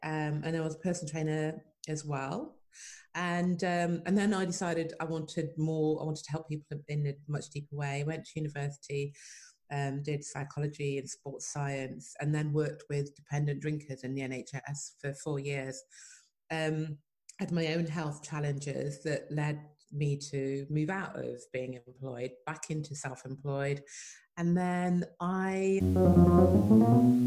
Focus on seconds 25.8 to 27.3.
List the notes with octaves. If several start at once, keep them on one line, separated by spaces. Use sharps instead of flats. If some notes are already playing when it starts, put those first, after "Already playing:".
Already playing: F#2
F#3
F2 F3
F2 F3
F2 F3
F#2 F#3
G#2 G#3
A2 A3
A#2 A#3
B2 B3